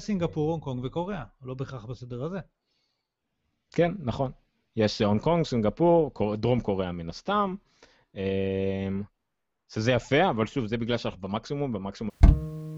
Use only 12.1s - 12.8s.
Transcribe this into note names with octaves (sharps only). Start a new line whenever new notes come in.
E3
D#3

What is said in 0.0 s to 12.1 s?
סינגפור, הונג קונג וקוריאה, לא בהכרח בסדר הזה. כן, נכון. יש הונג קונג, סינגפור, דרום קוריאה מן הסתם. אמ, שזה יפה, אבל שוב, זה בגלל שאנחנו במקסימום, במקסימום